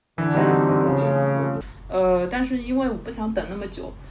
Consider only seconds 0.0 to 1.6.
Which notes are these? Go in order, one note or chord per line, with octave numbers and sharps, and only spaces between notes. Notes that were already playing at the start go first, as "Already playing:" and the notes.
D3 E3
G3 C4 D#4 F#4
E3
G3 C4 D#4 F#4
C#3 F3
A3 C#4 F4
F3
A3 C#4 F4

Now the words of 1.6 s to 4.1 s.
呃，但是因为我不想等那么久，